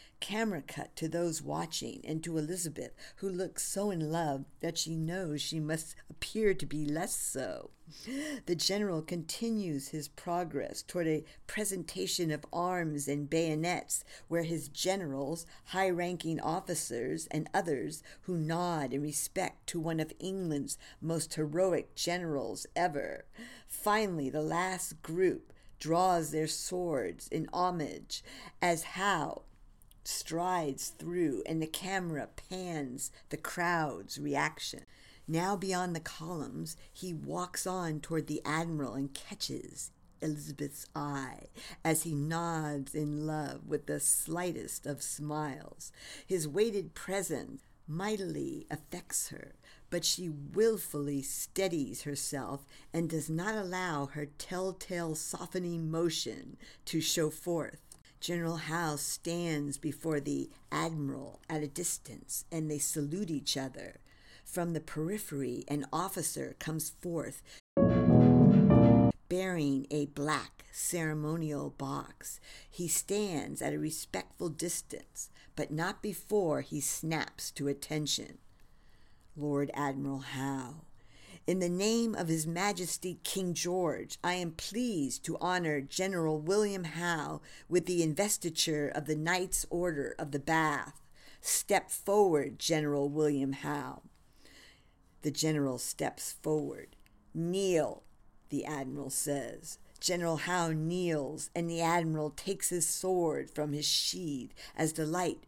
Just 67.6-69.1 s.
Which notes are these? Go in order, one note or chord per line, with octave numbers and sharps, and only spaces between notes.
B1 A2 F3 C#5
E2 B2 G#3 B3
D#2 D3 G3 A#3
C2 A#2 G3 A#3 D5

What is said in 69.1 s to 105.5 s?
bearing a black ceremonial box. He stands at a respectful distance, but not before he snaps to attention. Lord Admiral Howe, in the name of His Majesty King George, I am pleased to honor General William Howe with the investiture of the Knight's Order of the Bath. Step forward, General William Howe. The general steps forward. Kneel, the admiral says. General Howe kneels, and the admiral takes his sword from his sheath as the light